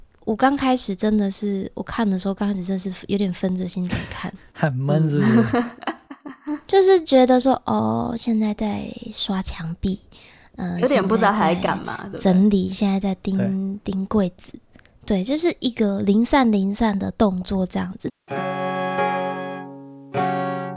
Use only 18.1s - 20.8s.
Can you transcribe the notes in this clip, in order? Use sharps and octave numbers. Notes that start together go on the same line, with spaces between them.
C#3 F#3 G#5
C#4 G#4 A#4
C#3 F#3 C#4 G4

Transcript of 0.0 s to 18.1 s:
我刚开始真的是，我看的时候刚开始真的是有点分着心在看， 很闷是不是？就是觉得说，哦，现在在刷墙壁，呃，有点不知道还干嘛，整理，现在在钉钉柜子，对，就是一个零散零散的动作这样子。